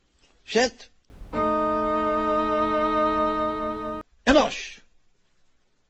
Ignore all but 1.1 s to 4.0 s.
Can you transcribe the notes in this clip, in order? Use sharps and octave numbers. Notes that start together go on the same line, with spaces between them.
A3 D#4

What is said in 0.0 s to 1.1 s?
שת,